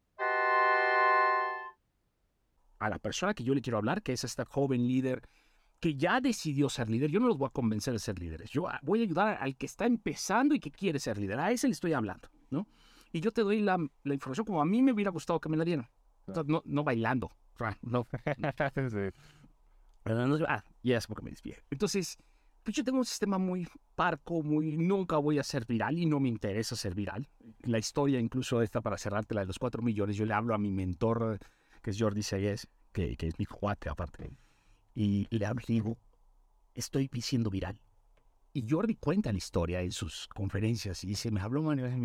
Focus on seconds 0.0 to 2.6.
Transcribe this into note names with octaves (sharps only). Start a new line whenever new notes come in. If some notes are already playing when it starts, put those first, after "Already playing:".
F#4 G4 B4 D#5 A5 C6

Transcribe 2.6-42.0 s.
a la persona que yo le quiero hablar, que es esta joven líder que ya decidió ser líder, yo no los voy a convencer de ser líderes. Yo voy a ayudar al que está empezando y que quiere ser líder. A ese le estoy hablando, ¿no? y yo te doy la, información como a mí me hubiera gustado que me la dieran. no, no bailando. No. ah, ya es porque me desvié. Entonces, pues yo tengo un sistema muy parco, muy... Nunca voy a ser viral y no me interesa ser viral. La historia, incluso esta para cerrarte, la de los cuatro millones, yo le hablo a mi mentor, que es Jordi Sayes, que, que es mi cuate aparte, y le y digo, estoy siendo viral. Y Jordi cuenta la historia en sus conferencias y dice, me habló Mario y me